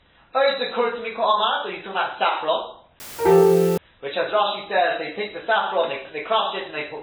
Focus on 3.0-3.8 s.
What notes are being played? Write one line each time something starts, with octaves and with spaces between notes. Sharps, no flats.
A#4
F3 G4 A4
F3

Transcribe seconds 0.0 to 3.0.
Or is the Kurtamika or are you talking about saffron?